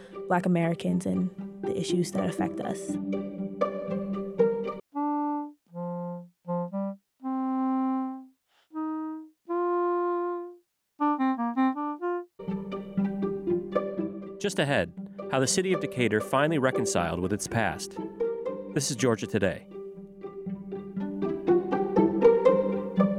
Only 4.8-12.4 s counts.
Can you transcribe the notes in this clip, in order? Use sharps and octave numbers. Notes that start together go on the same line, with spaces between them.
D4
F3
F3
G3
C4
D#4
F4
D4
C4
A#3
C4
D4
F4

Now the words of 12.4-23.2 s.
Just ahead, how the city of Decatur finally reconciled with its past. This is Georgia Today.